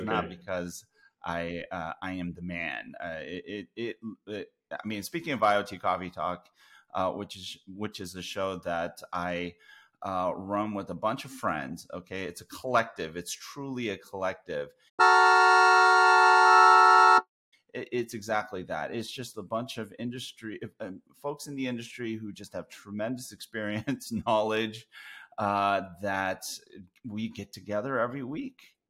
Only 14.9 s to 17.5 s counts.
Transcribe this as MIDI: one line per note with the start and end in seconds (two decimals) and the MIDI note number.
15.00 17.17 66
15.00 17.17 69
15.00 17.17 81
15.00 17.17 82
15.00 17.17 88
15.00 17.17 89